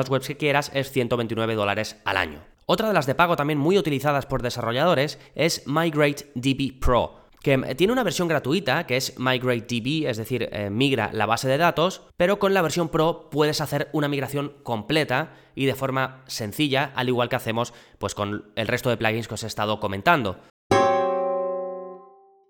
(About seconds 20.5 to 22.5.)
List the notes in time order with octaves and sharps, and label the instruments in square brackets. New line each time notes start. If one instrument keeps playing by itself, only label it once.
[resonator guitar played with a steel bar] F#3 C4 C#5 [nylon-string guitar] G4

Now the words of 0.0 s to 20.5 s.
las webs que quieras es 129 dólares al año. Otra de las de pago también muy utilizadas por desarrolladores es MigrateDB Pro que eh, tiene una versión gratuita que es MigrateDB, es decir, eh, migra la base de datos, pero con la versión Pro puedes hacer una migración completa y de forma sencilla, al igual que hacemos pues con el resto de plugins que os he estado comentando.